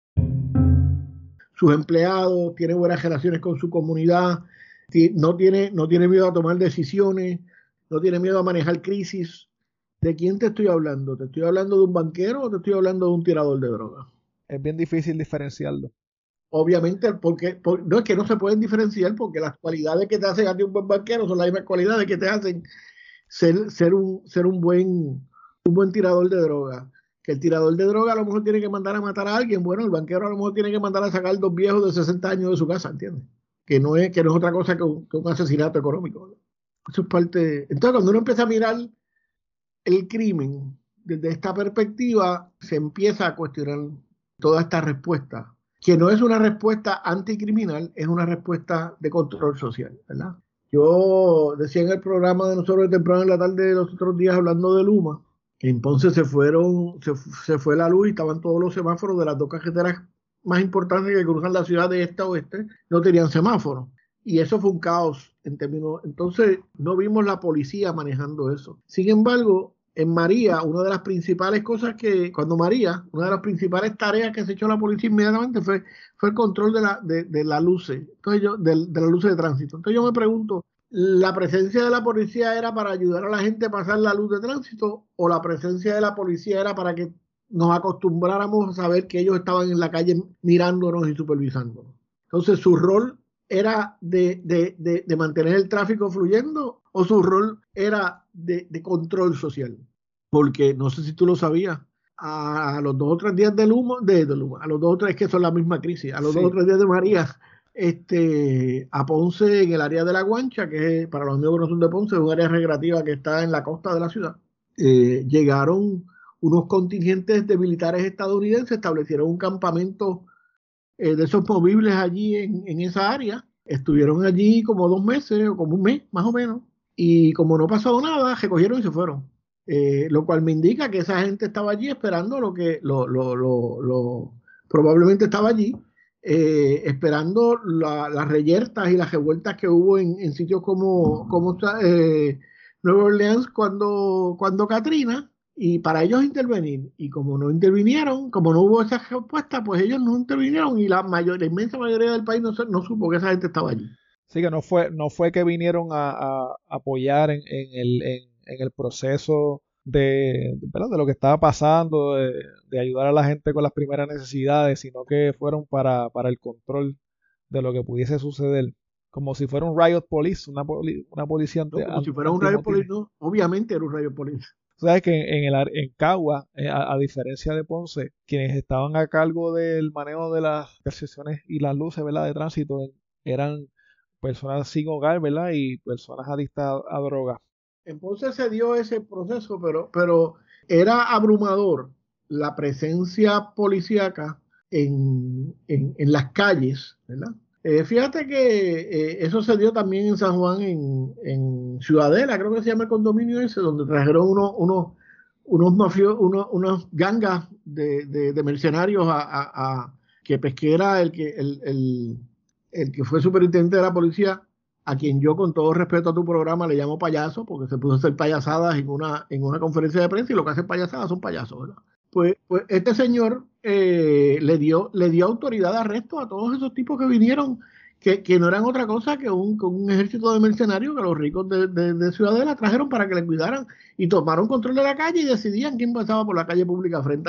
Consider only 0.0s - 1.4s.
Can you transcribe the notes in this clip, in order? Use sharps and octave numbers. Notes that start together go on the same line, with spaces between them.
E2 C3
F2 C#3 C4